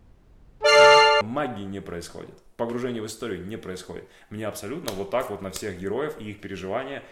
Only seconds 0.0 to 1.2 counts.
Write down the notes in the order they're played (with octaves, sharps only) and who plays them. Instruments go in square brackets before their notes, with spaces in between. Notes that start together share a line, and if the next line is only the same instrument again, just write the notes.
[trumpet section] A4 [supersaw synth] D5 F6 C7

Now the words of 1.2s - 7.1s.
магии не происходит. Погружение в историю не происходит. Мне абсолютно вот так вот на всех героев и их переживания,